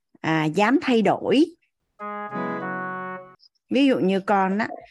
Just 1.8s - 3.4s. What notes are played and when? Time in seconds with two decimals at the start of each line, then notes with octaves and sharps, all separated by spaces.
2.00 G#3 G#4
2.30 C#3 F#3 G#3 B3 E4 G#4 B4
2.61 F#3 F#4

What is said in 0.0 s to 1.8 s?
à, dám thay đổi.